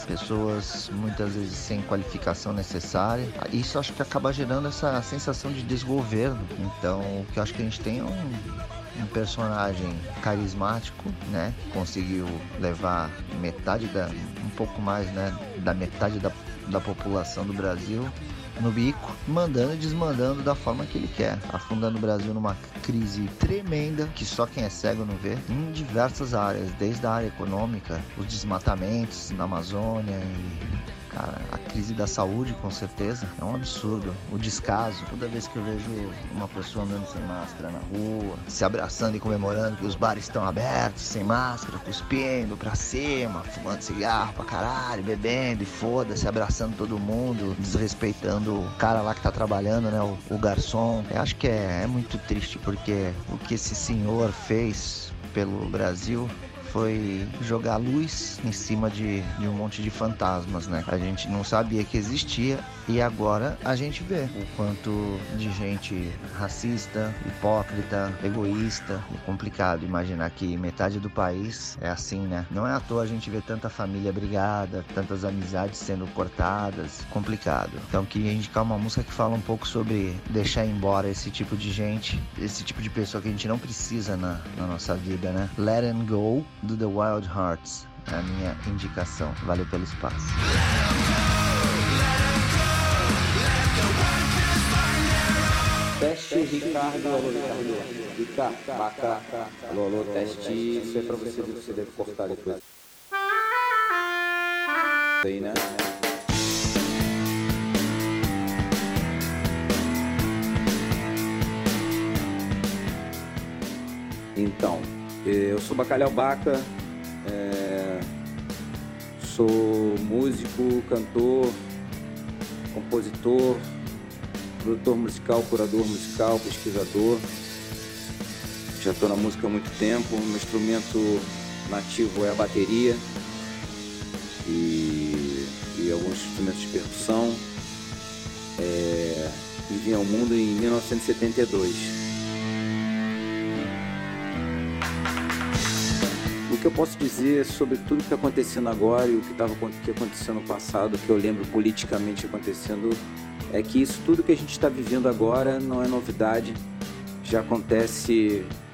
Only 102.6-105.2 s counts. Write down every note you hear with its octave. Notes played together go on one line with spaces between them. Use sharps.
G4
A4
B4
A4
F4
D4
E4
D4